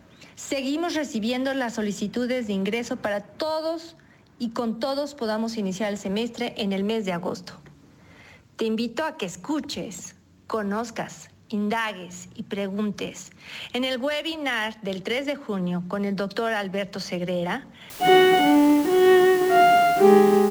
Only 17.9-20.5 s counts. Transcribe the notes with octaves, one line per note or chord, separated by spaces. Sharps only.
F#4 F#5
D4
F#4
F5
G#3 G4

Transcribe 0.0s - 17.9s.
Seguimos recibiendo las solicitudes de ingreso para todos y con todos podamos iniciar el semestre en el mes de agosto. Te invito a que escuches, conozcas indagues y preguntes en el webinar del 3 de junio con el doctor Alberto Segrera,